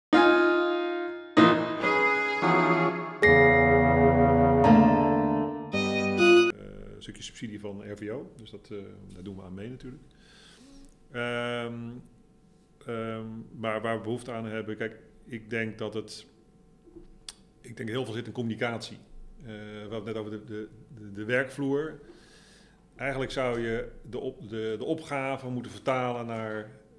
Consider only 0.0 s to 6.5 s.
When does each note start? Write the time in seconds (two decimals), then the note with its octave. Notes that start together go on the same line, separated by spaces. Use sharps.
0.13 D#4 F4 F5 G#5
1.37 A#1 E3 D#4 D#5
1.82 C#4 D#4 G#4 B4
2.42 E3 F3 B3 C#4 D#4 F#4 C#5
3.22 E2 C#3 G#4 A#6 C7
4.64 D3 A3 A#3 A#5
5.73 G2 G3 B3 D#5
6.19 F4 D#6 F#6